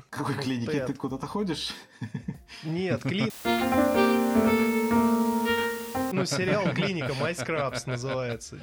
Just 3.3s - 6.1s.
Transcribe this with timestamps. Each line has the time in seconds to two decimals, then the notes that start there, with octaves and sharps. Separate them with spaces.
3.45 A#3 F4
3.61 C4
3.72 C4
3.78 D4
3.94 A#3 G4
4.35 A3
4.44 A#3 A4
4.91 A#3
4.95 A3
5.45 A#4
5.95 C4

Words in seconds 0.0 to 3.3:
Какой клиники? Тед. Ты куда-то ходишь? Нет, кли...